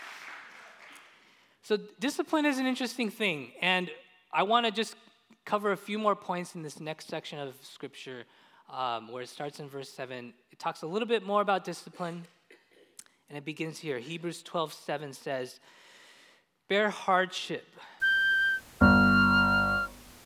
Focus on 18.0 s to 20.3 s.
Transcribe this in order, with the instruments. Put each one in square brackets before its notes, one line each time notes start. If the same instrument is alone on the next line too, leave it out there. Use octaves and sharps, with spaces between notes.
[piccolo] G6
[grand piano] G1 [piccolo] F6